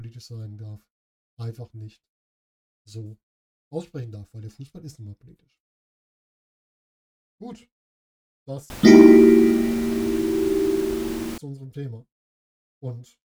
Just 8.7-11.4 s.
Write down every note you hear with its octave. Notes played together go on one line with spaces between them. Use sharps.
G#3 A#3 D#4 E4 F#4 G4